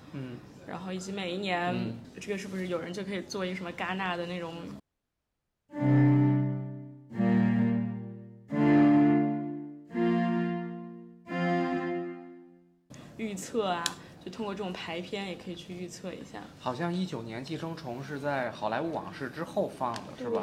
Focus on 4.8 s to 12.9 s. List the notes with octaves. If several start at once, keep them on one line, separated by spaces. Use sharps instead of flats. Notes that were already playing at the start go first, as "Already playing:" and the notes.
C3 G3 D4
A#2 G3 A#3
D3 A3 D4 F4
F3 A#3 F4
F3 C4 F4